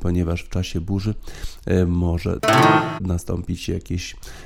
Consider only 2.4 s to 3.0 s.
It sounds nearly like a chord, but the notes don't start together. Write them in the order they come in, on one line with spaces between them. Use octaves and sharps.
A3 A2 C3 F3 D#3